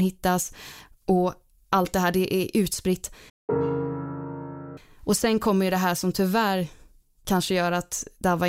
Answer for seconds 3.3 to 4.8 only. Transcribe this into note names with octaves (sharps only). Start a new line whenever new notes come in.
F2 C#3 E3 A#4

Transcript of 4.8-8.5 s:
Och sen kommer ju det här som tyvärr kanske gör att Dava